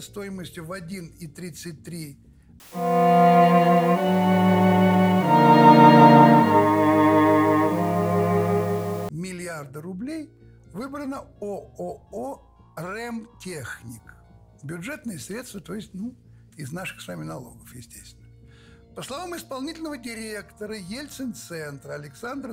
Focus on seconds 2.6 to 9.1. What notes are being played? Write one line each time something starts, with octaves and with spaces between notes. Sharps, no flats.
F3 B3 F4
G#2 F#3 D4 F#4
D3 F3 A#3 D#4 A#4
G#2 D#3 G#3 D#4
G#2 F3 G#3